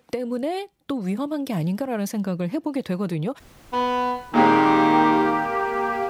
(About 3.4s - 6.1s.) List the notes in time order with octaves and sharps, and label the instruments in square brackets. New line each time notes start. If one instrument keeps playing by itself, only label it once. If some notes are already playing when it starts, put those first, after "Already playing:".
[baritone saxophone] B3
[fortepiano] A#2 G#3 C4 [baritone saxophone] D#3 [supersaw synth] A#3 G4